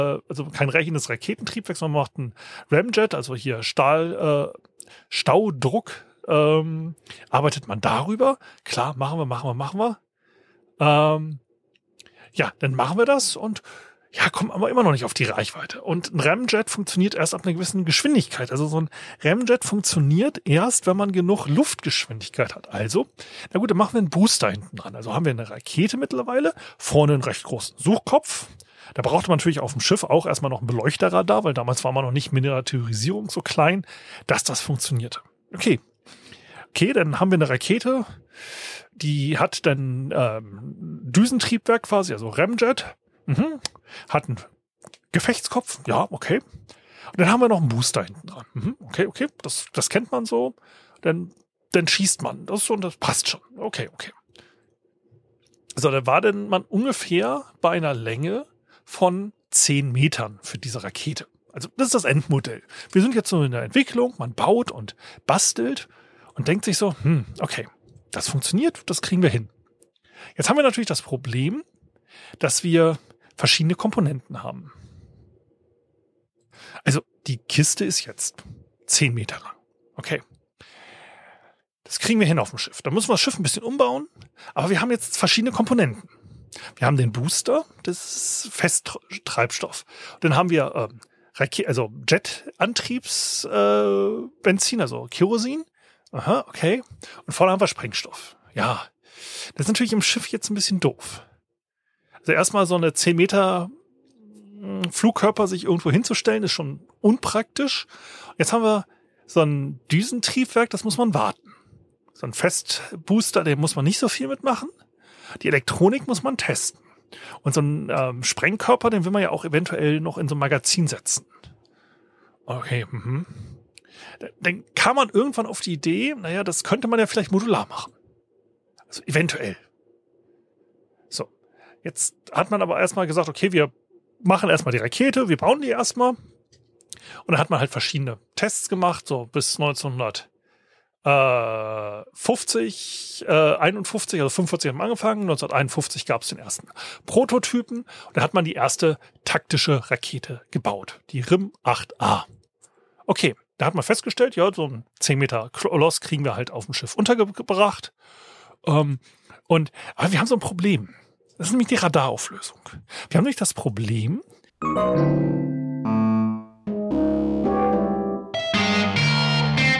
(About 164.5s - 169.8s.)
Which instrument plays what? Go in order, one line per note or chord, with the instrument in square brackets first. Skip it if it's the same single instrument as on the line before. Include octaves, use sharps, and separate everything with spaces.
[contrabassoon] D#2 [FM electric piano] C#6 D#6
[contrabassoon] B1 [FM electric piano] B4 D#5 C6
[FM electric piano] D3 C4 E4
[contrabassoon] A2
[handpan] G#3
[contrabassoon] C#2 [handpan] D#4
[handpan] B3 G4 C#5
G3 E4 D5
[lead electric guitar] E5
[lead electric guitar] G2 [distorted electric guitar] G#3
[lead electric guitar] D2 [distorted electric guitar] A#4
[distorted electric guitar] C4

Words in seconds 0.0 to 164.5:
äh, also kein rechenes Raketentriebwerk, sondern man macht einen Ramjet, also hier Stahl, äh, Staudruck, ähm, arbeitet man darüber. Klar, machen wir, machen wir, machen wir. Ähm, ja, dann machen wir das und ja, kommen aber immer noch nicht auf die Reichweite. Und ein Ramjet funktioniert erst ab einer gewissen Geschwindigkeit. Also so ein Ramjet funktioniert erst, wenn man genug Luftgeschwindigkeit hat. Also, na gut, dann machen wir einen Booster hinten dran. Also haben wir eine Rakete mittlerweile, vorne einen recht großen Suchkopf. Da brauchte man natürlich auf dem Schiff auch erstmal noch ein Beleuchterradar, weil damals war man noch nicht Miniaturisierung so klein, dass das funktionierte. Okay. Okay, dann haben wir eine Rakete, die hat dann ähm, Düsentriebwerk quasi, also Ramjet Mhm. Hat einen Gefechtskopf. Ja, okay. Und dann haben wir noch einen Booster hinten dran. Mhm. Okay, okay. Das, das kennt man so. Dann, dann schießt man. Das so, das passt schon. Okay, okay. So, da war denn man ungefähr bei einer Länge von zehn Metern für diese Rakete. Also das ist das Endmodell. Wir sind jetzt so in der Entwicklung, man baut und bastelt und denkt sich so, hm, okay, das funktioniert, das kriegen wir hin. Jetzt haben wir natürlich das Problem, dass wir verschiedene Komponenten haben. Also die Kiste ist jetzt zehn Meter lang. Okay. Das kriegen wir hin auf dem Schiff. Da müssen wir das Schiff ein bisschen umbauen, aber wir haben jetzt verschiedene Komponenten. Wir haben den Booster, das ist Festtreibstoff. Dann haben wir ähm, also Jet-Antriebsbenzin, äh, also Kerosin. Aha, okay. Und vorne haben wir Sprengstoff. Ja, das ist natürlich im Schiff jetzt ein bisschen doof. Also erstmal so eine 10 Meter hm, Flugkörper sich irgendwo hinzustellen, ist schon unpraktisch. Jetzt haben wir so ein Düsentriebwerk, das muss man warten. So ein Festbooster, den muss man nicht so viel mitmachen. Die Elektronik muss man testen. Und so ein ähm, Sprengkörper, den will man ja auch eventuell noch in so ein Magazin setzen. Okay, mhm. Dann kam man irgendwann auf die Idee, naja, das könnte man ja vielleicht modular machen. Also eventuell. Jetzt hat man aber erstmal gesagt, okay, wir machen erstmal die Rakete, wir bauen die erstmal. Und dann hat man halt verschiedene Tests gemacht, so bis 1900 äh, 50, äh, 51, also 45 haben wir angefangen, 1951 gab es den ersten Prototypen und da hat man die erste taktische Rakete gebaut, die RIM 8A. Okay, da hat man festgestellt, ja, so ein 10 Meter Koloss kriegen wir halt auf dem Schiff untergebracht. Ähm, und aber wir haben so ein Problem. Das ist nämlich die Radarauflösung. Wir haben nämlich das Problem,